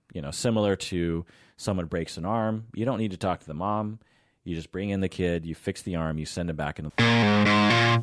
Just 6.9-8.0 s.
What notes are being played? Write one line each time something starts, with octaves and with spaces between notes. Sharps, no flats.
A#2
G#2
G#2
A#2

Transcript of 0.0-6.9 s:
You know, similar to someone breaks an arm, you don't need to talk to the mom. You just bring in the kid, you fix the arm, you send him back into